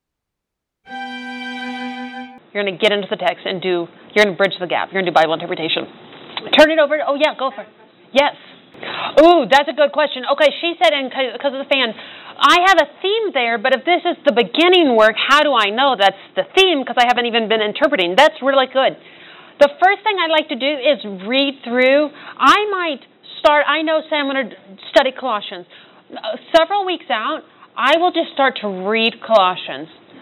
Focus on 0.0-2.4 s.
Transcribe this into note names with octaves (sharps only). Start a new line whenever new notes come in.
B3 G5